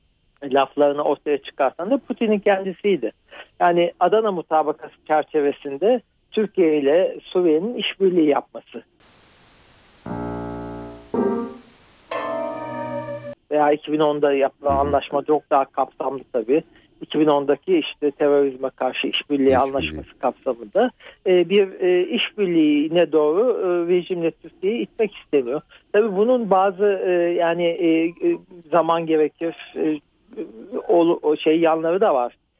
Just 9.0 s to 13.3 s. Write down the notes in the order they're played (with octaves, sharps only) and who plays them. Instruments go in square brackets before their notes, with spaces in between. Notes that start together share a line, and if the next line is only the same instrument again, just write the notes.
[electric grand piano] A#1
[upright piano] A#3 [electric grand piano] C4 G4
[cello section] B2 D5 [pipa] D3 E5 C6 [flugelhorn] D#4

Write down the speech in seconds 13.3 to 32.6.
veya 2010'da yapılan anlaşma çok daha kapsamlı tabii. 2010'daki işte terörizme karşı işbirliği anlaşması kapsamında e, bir e, işbirliğine doğru e, rejimle Türkiye'yi itmek isteniyor. Tabii bunun bazı e, yani e, e zaman gerekir e, o, o şey yanları da var.